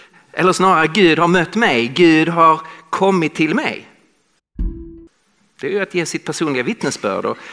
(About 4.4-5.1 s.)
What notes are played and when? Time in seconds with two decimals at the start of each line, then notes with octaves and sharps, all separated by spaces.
4.59 E4